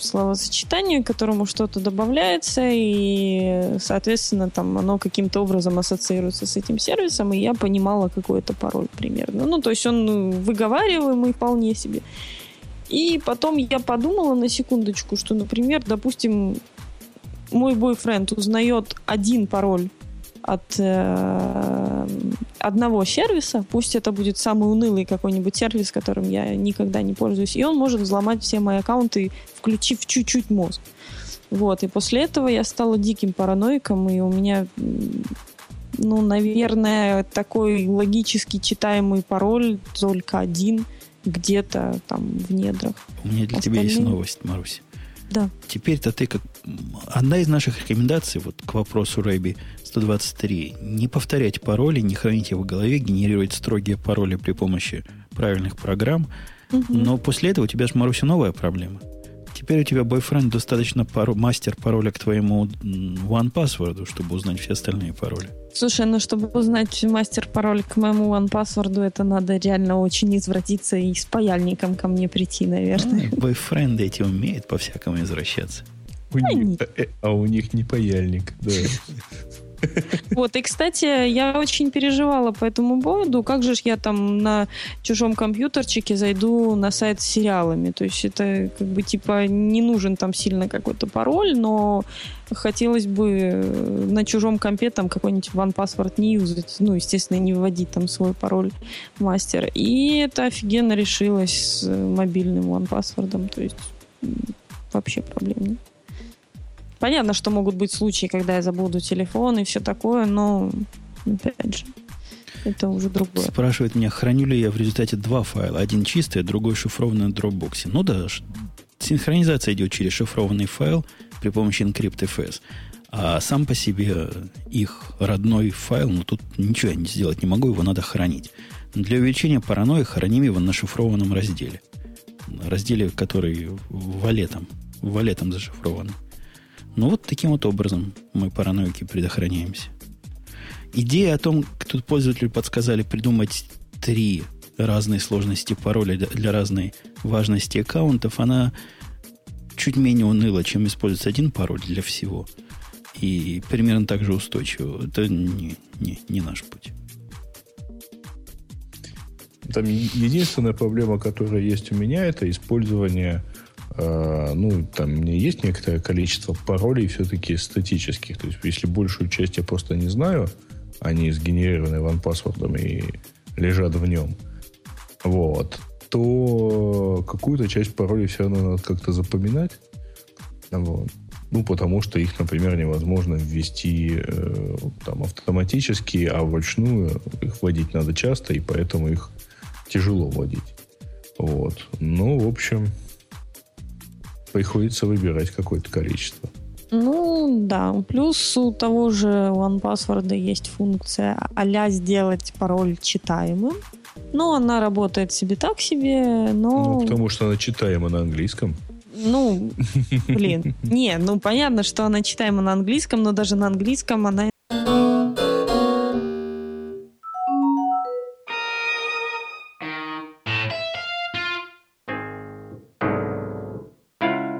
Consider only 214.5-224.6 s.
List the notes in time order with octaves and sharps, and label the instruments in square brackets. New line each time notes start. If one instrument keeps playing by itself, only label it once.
[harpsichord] A#3 D4
D3 E3 A3 B3 C#6 D6
D#3 F3 C#4 A4 B4 D5
A#3 B3 C#4 F#4 A#4
D#2
[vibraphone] E6
F#5
C#4
A#5
F#5
E6
B4
[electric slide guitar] A#4 [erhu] D#6
[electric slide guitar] D#3
[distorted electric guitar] A2
E5
F5
F4
[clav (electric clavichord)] G#1 D#3 C4 G#5
C2 G#2 B2 D3 D#3 F#3
C#2 E4 F4 F5 F#5